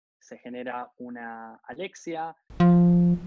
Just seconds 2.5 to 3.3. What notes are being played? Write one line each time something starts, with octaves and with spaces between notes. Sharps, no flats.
F3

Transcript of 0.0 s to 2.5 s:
se genera una alexia,